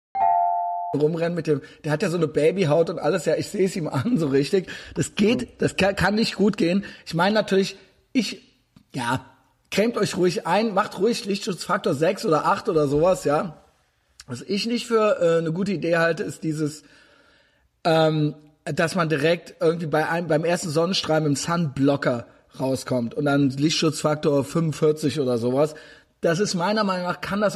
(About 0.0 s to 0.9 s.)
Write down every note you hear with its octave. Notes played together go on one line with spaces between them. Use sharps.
G5
F5 A5